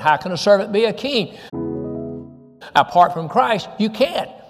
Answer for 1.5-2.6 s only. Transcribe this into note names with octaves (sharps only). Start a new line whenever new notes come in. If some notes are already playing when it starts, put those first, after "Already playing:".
E2 C#3 G#3 B3 E4
F#4
C#5
D#5
E5